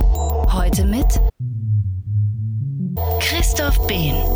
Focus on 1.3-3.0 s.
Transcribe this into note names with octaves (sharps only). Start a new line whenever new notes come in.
B2
A2
G#2
F#2
G#2
A2
C#3
F#3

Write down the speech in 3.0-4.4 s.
Christoph Behn